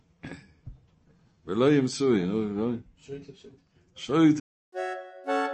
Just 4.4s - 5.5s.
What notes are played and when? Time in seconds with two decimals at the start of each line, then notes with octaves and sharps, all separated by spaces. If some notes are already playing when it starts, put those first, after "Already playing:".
4.75 F#4 C#5 E5
5.26 C#4 A4 C#5 F#5 A5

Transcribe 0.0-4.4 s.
ולא ימצאוי, נו, לא? שוית